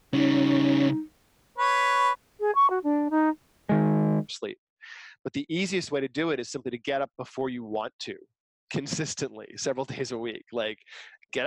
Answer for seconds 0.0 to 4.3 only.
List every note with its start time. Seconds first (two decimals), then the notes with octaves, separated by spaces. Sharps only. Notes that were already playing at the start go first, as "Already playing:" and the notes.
0.13 C#3 G3 C#4 D#4
1.58 B4 C#5
2.40 G#4
2.55 C#6
2.70 F#4
2.84 D4
3.10 D#4
3.69 D#3 G#3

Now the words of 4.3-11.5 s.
sleep. But the easiest way to do it is simply to get up before you want to consistently several days a week. Like, get